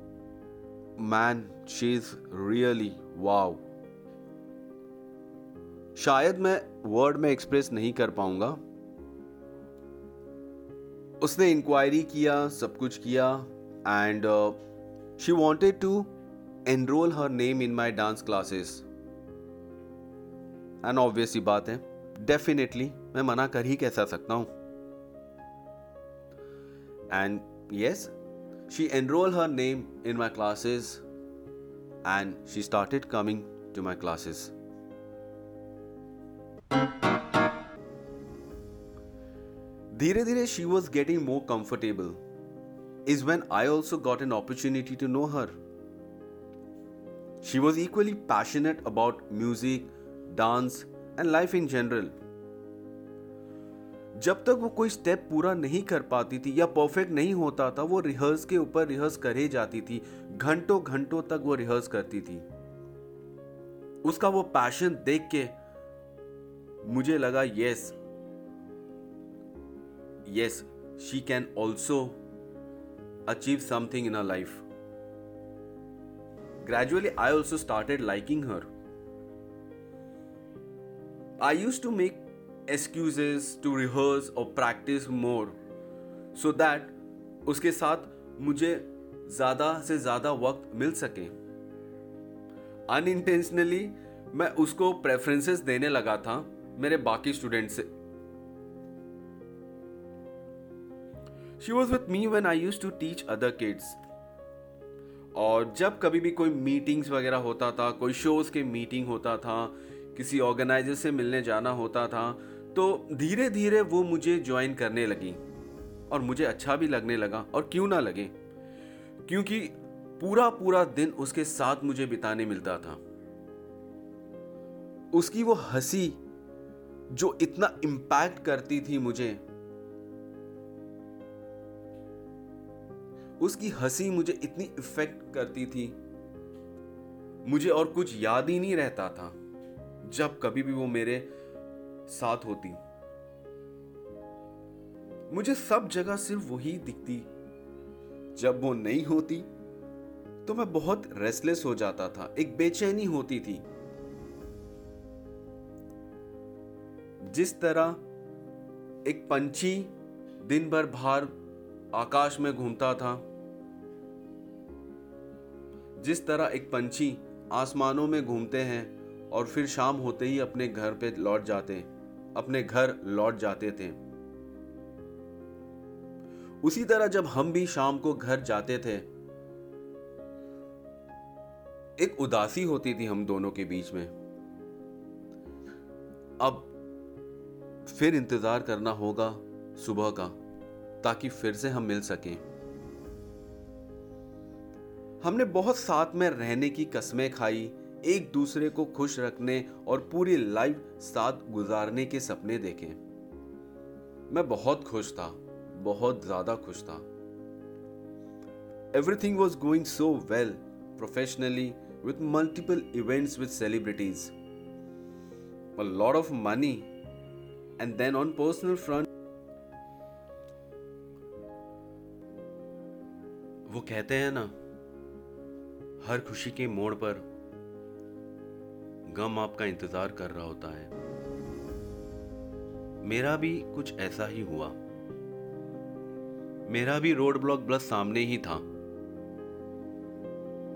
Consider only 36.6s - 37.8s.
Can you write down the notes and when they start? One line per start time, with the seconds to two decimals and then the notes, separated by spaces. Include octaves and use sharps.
36.71 C#3 A3 C4
37.03 A2 F#3 A#3 D#4
37.34 A2 F#3 A#3 D#4